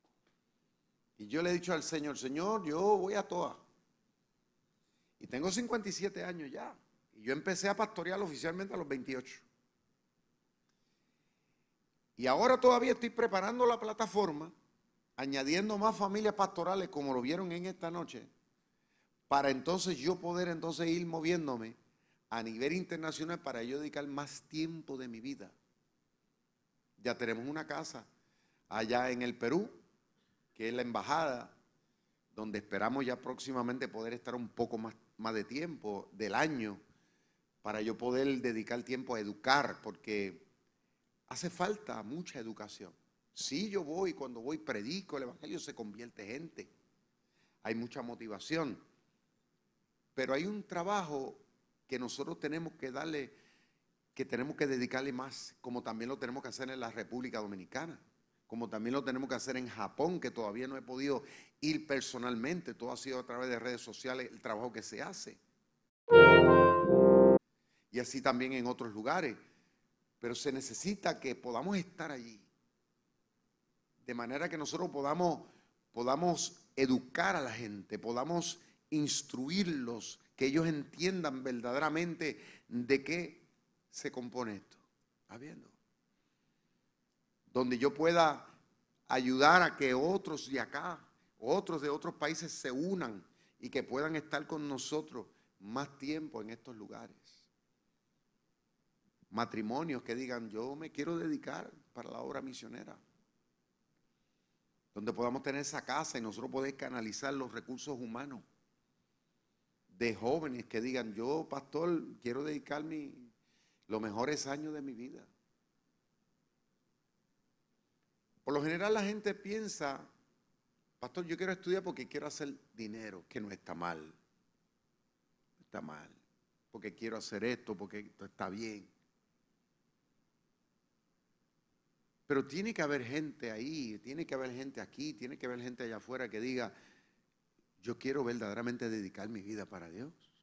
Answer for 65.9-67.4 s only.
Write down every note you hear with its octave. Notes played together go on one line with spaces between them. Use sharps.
F2 C3 D#3 A#4
C5
C2 C3 F3